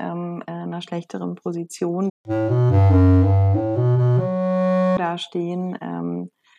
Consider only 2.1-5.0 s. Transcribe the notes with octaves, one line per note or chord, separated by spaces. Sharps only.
A2
B2
G2
F#2
G2
A2
B2
B2
F#3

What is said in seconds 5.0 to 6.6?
dastehen, ähm,